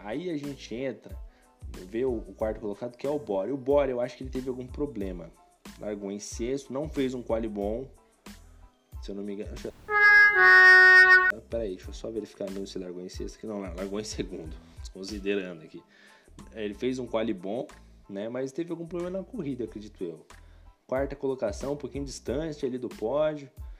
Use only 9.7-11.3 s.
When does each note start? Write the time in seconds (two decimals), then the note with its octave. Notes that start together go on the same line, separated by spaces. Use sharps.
9.90 G#4
10.35 F#4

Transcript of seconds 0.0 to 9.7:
Aí a gente entra, vê o, quarto colocado que é o Bore. O Bore, eu acho que ele teve algum problema. Largou em sexto, não fez um quali bom, se eu não me engano,